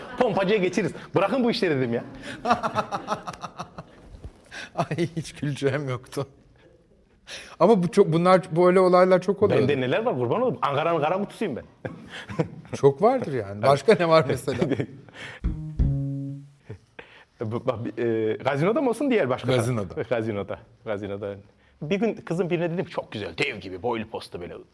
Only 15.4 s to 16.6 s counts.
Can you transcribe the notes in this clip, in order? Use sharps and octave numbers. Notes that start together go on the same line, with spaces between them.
D#3
C#3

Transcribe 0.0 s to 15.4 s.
Pompacıya geçiririz. Bırakın bu işleri dedim ya. ay hiç güleceğim yoktu. Ama bu çok bunlar böyle olaylar çok oluyor. Bende neler var kurban olayım. Ankara'nın kara kutusuyum ben. Çok vardır yani. Başka ne var mesela?